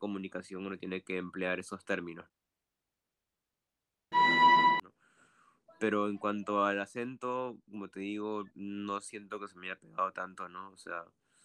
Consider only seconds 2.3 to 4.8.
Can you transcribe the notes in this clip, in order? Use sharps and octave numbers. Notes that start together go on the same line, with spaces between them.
B5